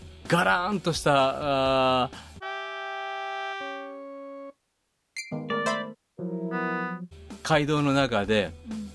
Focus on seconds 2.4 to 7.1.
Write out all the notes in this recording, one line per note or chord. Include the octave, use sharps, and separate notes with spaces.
G4 E5 G5 G#5
C#4 C#5
C7 D7
D#3 G#3 B3
G#3 A3 A#4 D5
A3 C5 E5 B5
F3 F#3 E4 A#4
B3